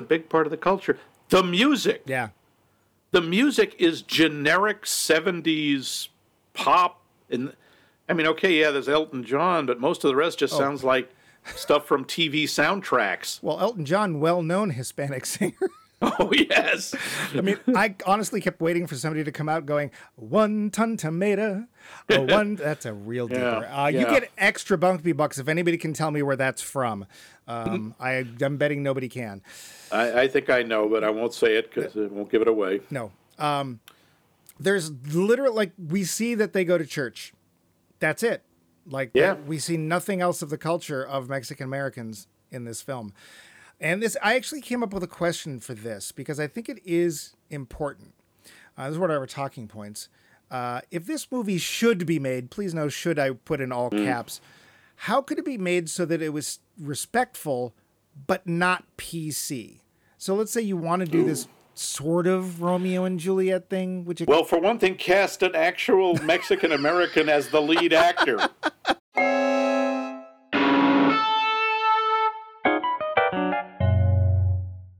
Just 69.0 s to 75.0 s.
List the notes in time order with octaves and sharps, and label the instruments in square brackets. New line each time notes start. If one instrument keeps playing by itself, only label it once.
[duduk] C4 [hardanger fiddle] G#4 E5 [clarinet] C#5 [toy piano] F#5
[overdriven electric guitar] G2 C#3
A4
[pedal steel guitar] D#4 F4 G#4 C#5 F#5
B5
D#5
A#4 B4 D5 E5 G5
F#3 D4
D5 F5 G#5
[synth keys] F#2 A#2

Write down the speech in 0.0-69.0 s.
a big part of the culture the music. yeah. The music is generic 70s pop. And I mean, okay, yeah, there's Elton John, but most of the rest Oh. just sounds like stuff from TV soundtracks. Well, Elton John, well known Hispanic singer. Oh, yes. I mean, I honestly kept waiting for somebody to come out going, one ton tomato, a one. That's a real deeper. Yeah, uh, You get extra Bunkby bucks if anybody can tell me where that's from. Um, I, I'm betting nobody can. I, I think I know, but I won't say it because it won't give it away. No. Um, there's literally, like, we see that they go to church. That's it. Like, Yeah. we see nothing else of the culture of Mexican Americans in this film. And this, I actually came up with a question for this because I think it is important. Uh, this is one of our talking points. Uh, if this movie should be made, please know, should I put in all caps, how could it be made so that it was respectful but not PC? So let's say you want to do this sort of Romeo and Juliet thing, which Well, for one thing, cast an actual Mexican American as the lead actor.